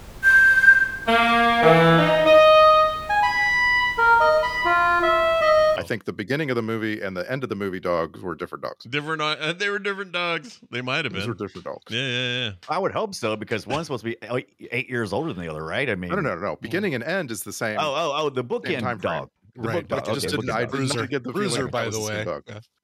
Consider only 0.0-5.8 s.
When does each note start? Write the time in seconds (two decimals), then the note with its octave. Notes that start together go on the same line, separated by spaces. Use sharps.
0.24 G6
1.07 A#3
1.63 E3
1.98 D#4
2.26 D#5
3.10 G#5
3.23 B5
3.98 A#4
4.20 D#5
4.43 B5
4.65 F4
5.03 E5
5.41 D#5